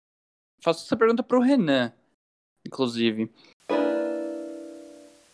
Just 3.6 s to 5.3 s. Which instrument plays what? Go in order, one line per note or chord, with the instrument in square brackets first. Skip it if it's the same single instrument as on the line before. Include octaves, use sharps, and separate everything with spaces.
[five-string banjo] A#3 D4 E4 B4 G#5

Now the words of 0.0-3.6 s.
faço essa pergunta pro Renan, inclusive.